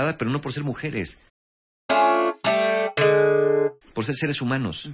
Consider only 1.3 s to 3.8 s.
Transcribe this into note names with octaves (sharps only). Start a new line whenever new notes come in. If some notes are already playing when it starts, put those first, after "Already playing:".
A3 C#4 D4 F4
G3 A3 G4
D3 G#3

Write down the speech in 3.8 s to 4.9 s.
por ser seres humanos,